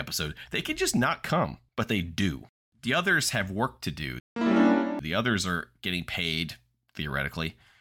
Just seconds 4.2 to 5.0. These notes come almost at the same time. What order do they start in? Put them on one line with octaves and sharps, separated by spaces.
A#3 E4 G3 C#4 D4